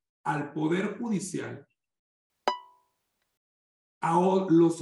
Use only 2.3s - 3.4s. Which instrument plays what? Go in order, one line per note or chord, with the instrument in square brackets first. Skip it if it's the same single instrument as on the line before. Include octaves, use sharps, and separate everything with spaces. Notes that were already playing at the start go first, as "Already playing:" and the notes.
[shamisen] B5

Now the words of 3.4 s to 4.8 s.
a los